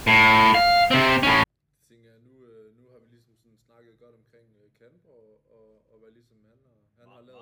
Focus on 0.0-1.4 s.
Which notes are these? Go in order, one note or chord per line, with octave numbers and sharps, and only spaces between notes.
A2
F5
C3 C4
A2 C#4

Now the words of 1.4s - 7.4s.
Det tænker jeg, nu, øh, nu har vi ligesom sådan snakket godt omkring øh, Kanborg, og, og hvad ligesom han har, han har Meget, lavet.